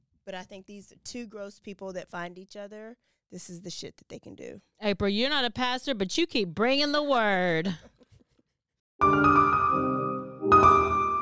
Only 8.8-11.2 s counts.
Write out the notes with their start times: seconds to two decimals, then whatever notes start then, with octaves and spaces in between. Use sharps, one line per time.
9.01 D3 G#3 D4 G4 D6
9.13 F6
9.24 D#6
9.36 D6
9.53 D#6
9.70 C3 D#3 G3 C4
10.40 A#2 G#3 D#4 G4
10.52 D#6
10.63 D6